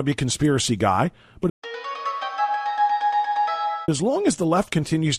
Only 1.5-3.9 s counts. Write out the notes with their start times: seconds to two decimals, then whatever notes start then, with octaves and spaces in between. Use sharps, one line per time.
1.63 A#4
1.74 B4
1.84 C#5
1.95 D#5
2.05 C#5 E5
2.21 D#5 G5
2.38 E5 G#5
2.54 G#5
2.66 A#5
2.78 G#5
2.89 A#5
3.01 G#5
3.12 A#5
3.24 G#5
3.36 A#5
3.47 E5 G#5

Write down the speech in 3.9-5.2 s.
as long as the left continues